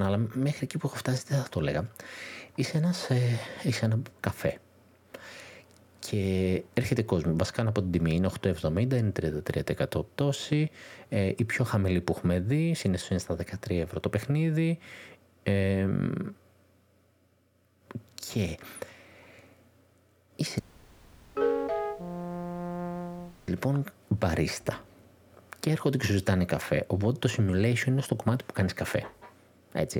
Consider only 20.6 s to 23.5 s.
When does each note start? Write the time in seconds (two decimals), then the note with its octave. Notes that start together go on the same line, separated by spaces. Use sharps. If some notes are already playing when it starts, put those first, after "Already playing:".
21.37 C#4 G#4 A#4
21.69 G#4 E5
22.01 F3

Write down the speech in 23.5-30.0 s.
λοιπόν μπαρίστα και έρχονται και σου ζητάνε καφέ. Οπότε το simulation είναι στο κομμάτι που κάνεις καφέ. Έτσι